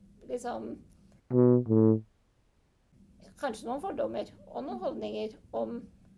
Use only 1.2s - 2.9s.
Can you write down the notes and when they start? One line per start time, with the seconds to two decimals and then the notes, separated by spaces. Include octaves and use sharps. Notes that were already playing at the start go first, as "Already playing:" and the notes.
1.33 B2
1.68 A2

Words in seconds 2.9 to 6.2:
Kanskje noen fordommer og noen holdninger om,